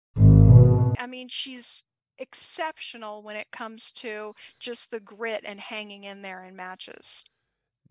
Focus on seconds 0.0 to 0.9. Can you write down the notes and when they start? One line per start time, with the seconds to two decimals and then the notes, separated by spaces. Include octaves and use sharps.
0.18 G#1
0.50 B2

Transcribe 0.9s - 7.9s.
I mean, she's exceptional when it comes to just the grit and hanging in there in matches.